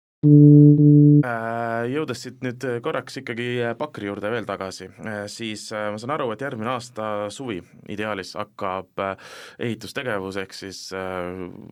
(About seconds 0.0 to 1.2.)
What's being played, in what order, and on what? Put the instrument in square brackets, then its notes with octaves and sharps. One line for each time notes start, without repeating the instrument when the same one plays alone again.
[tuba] D3
D3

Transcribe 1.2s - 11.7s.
Äh, jõudes siit nüüd korraks ikkagi Pakri juurde veel tagasi äh,, siis äh, ma saan aru, et järgmine aasta suvi ideaalis hakkab äh, ehitustegevus, ehk siis äh,